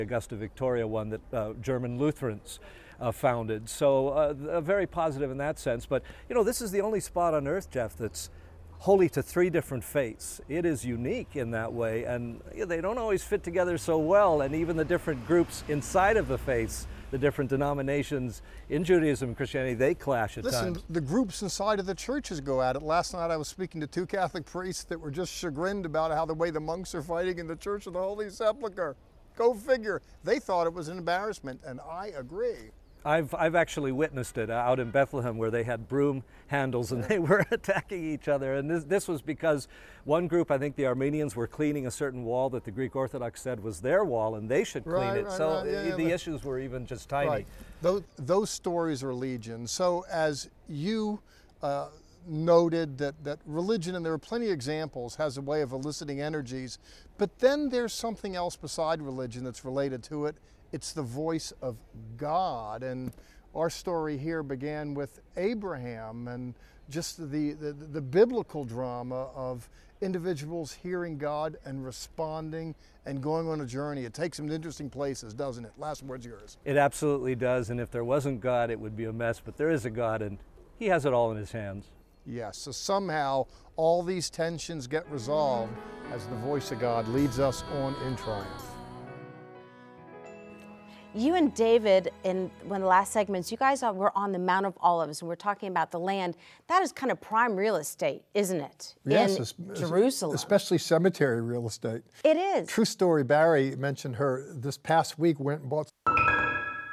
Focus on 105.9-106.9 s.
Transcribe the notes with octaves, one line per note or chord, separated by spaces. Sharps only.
E6
D#7
G#6
G#6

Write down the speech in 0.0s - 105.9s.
Augusta Victoria one that uh, German Lutherans uh, founded. So uh, very positive in that sense. But you know, this is the only spot on earth, Jeff, that's holy to three different faiths. It is unique in that way, and they don't always fit together so well. And even the different groups inside of the faiths, the different denominations in Judaism and Christianity, they clash at times. Listen, times. the groups inside of the churches go at it. Last night I was speaking to two Catholic priests that were just chagrined about how the way the monks are fighting in the Church of the Holy Sepulchre. Go figure. They thought it was an embarrassment, and I agree. I've, I've actually witnessed it out in Bethlehem where they had broom handles and they were attacking each other. And this, this was because one group, I think the Armenians, were cleaning a certain wall that the Greek Orthodox said was their wall and they should clean Right, it. right, so right. Yeah, i- yeah, the issues were even just tiny. Right. Those, those stories are legion. So, as you uh, noted, that, that religion, and there are plenty of examples, has a way of eliciting energies, but then there's something else beside religion that's related to it. It's the voice of God. And our story here began with Abraham and just the, the, the biblical drama of individuals hearing God and responding and going on a journey. It takes them to interesting places, doesn't it? Last word's yours. It absolutely does. And if there wasn't God, it would be a mess. But there is a God and He has it all in His hands. Yes, so somehow all these tensions get resolved as the voice of God leads us on in triumph. You and David, in one of the last segments, you guys were on the Mount of Olives, and we're talking about the land. That is kind of prime real estate, isn't it? in es- Jerusalem. especially cemetery real estate. It is. True story. Barry mentioned her this past week. Went and bought